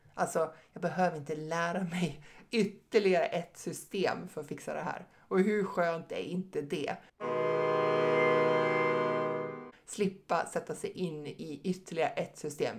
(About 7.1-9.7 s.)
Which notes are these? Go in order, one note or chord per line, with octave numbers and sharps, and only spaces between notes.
B2 D#3 G#3 B3 G4 C6